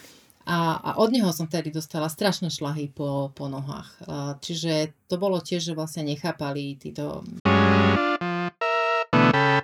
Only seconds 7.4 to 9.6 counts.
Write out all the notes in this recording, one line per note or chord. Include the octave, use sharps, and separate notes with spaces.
G2 F#3 G#3 C#4
D4 F4
F3
A#4 E5
B2 D3 E3 A3 B3
C#3 A4 G5 B5